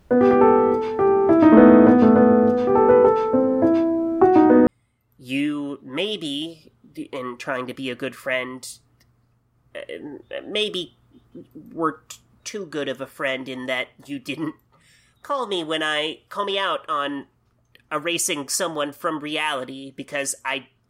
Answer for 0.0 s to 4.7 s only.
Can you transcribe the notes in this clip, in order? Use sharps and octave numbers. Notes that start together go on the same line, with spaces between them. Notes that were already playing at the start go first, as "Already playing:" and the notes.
B3
G4
G4
A4
G4
E4
D#4
A3
B3
B3
A3
B3
G4
A4
B4
A4
C4
E4
F#4
D#4
B3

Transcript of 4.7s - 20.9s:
you maybe in trying to be a good friend uh, maybe were t- too good of a friend in that you didn't call me when i call me out on erasing someone from reality because i